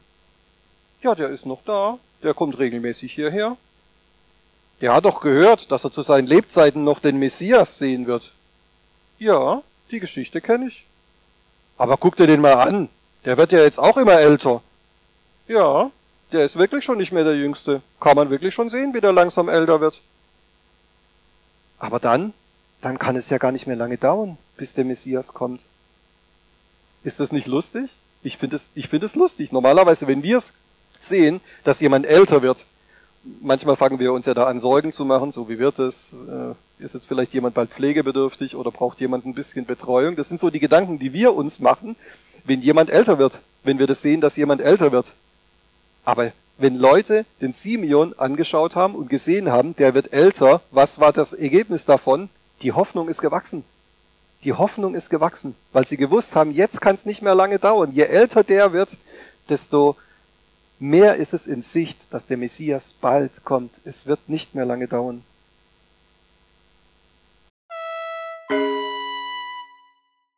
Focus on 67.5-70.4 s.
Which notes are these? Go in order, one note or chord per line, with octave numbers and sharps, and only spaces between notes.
E5
C#4 G#4 D#5 B5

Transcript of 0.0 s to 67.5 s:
Ja, der ist noch da, der kommt regelmäßig hierher. Der hat doch gehört, dass er zu seinen Lebzeiten noch den Messias sehen wird. Ja, die Geschichte kenne ich. Aber guck dir den mal an. Der wird ja jetzt auch immer älter. Ja, der ist wirklich schon nicht mehr der Jüngste. Kann man wirklich schon sehen, wie der langsam älter wird. Aber dann, dann kann es ja gar nicht mehr lange dauern, bis der Messias kommt. Ist das nicht lustig? Ich finde es, ich finde es lustig. Normalerweise, wenn wir es sehen, dass jemand älter wird, manchmal fangen wir uns ja da an, Sorgen zu machen, so wie wird es, äh, ist jetzt vielleicht jemand bald pflegebedürftig oder braucht jemand ein bisschen Betreuung. Das sind so die Gedanken, die wir uns machen, wenn jemand älter wird, wenn wir das sehen, dass jemand älter wird. Aber wenn Leute den Simeon angeschaut haben und gesehen haben, der wird älter, was war das Ergebnis davon? Die Hoffnung ist gewachsen. Die Hoffnung ist gewachsen, weil sie gewusst haben, jetzt kann es nicht mehr lange dauern. Je älter der wird, desto mehr ist es in Sicht, dass der Messias bald kommt. Es wird nicht mehr lange dauern.